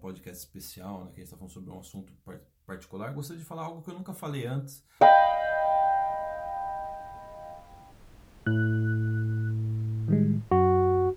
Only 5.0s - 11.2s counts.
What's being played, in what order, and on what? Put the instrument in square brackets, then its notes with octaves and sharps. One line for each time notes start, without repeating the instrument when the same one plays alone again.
[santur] D#5 F5 G5 B5
[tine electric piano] A2 [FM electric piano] F#6
[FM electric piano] D#3 G3 G#3
[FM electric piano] F#2 [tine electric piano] F#4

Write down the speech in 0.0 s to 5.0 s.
podcast especial, né, que a gente está falando sobre um assunto particular, gostaria de falar algo que eu nunca falei antes,